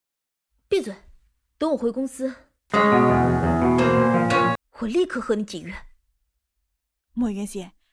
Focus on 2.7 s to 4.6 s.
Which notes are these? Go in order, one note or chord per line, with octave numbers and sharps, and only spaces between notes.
G#3 C#4 C#5
B2
E2
E2
E2
B2
A#3 C4 C5
A#2
F3
A#2 C#4 C#5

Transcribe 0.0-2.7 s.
闭嘴！等我回公司，